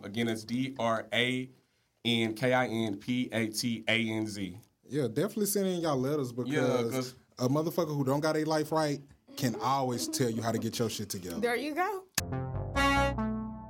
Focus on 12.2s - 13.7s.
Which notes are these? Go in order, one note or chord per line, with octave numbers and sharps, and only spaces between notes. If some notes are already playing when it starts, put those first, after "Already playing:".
Already playing: G1 F2 C3
C3
G1
B1 C#4
B1
A3